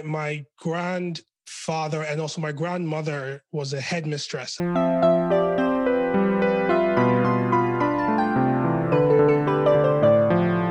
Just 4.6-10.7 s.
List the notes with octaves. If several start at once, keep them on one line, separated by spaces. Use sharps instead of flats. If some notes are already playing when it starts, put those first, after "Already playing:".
Already playing: F3
C4 E5
F3 E5
G4 D5
C4 C5
B4
G3
B4
F4 E5
B2 B5
B2 C6
F4 B5
D4 B5
A5
A3
G5
C3
E3
D3 B4
A4
D3
A4
G4 B4
D5
D3
C5
A2 D5
F3